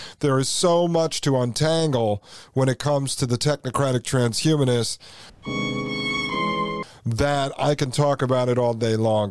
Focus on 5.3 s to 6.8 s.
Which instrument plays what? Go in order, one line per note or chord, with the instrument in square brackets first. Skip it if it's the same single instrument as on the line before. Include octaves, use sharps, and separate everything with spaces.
[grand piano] C3 D#3 G#3 B3 D4 [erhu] C#6
[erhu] C#6
[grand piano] E3 G#3 C#4 [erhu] C6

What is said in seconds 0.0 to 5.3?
There is so much to untangle when it comes to the technocratic transhumanists